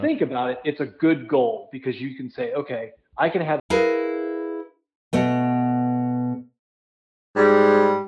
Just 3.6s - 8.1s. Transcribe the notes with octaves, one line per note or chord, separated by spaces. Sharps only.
E4 G#4 A#4 B4 F5
B2 A3 B3
G#2 G3